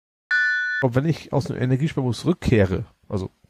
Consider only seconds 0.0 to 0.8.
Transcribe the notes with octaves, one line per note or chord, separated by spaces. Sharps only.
F#6 A6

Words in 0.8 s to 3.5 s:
Aber wenn ich aus dem Energiesparmodus rückkehre, also